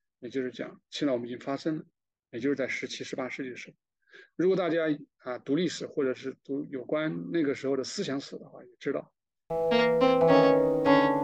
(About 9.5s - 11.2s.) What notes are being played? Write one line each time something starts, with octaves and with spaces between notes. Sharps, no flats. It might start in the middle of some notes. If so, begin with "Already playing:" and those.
Already playing: E3
A#3
C4
E3
D#3 C#4
D3 C#4